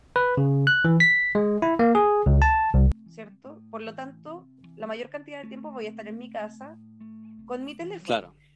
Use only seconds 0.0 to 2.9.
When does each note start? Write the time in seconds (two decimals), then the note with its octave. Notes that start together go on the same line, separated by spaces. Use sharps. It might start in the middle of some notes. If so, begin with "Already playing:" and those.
0.16 B4
0.37 C#3
0.67 F#6
0.85 E3
1.00 B6
1.35 G#3
1.62 E4
1.79 A#3
1.95 G#4
2.26 C#2
2.42 A5
2.74 C2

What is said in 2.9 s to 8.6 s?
¿cierto? Por lo tanto, la mayor cantidad de tiempo voy a estar en mi casa con mi teléfono. Claro.